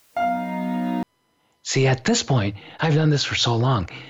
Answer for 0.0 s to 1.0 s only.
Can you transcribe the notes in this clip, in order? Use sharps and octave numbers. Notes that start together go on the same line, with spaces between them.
F#3 B3 D#4 F5